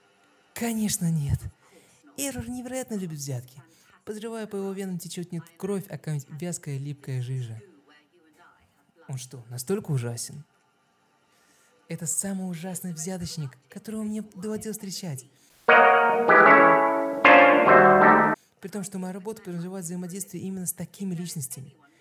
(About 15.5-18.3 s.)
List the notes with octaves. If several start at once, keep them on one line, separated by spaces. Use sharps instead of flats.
A#3 A#4 C#5 D#5 F#5
E3 G#3 G4
C#4 E4 A4 C#5
A#3 C#4 D4 F4 C5 C#5
D#2 G3 F#4 C5 E5
A3 D#4 G4 A4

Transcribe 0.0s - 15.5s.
Конечно нет. Эррор невероятно любит взятки. Подозревая по его венам течет не кровь, а какая-нибудь вязкая липкая жижа. Он что, настолько ужасен? Это самый ужасный взяточник, которого мне доводилось встречать.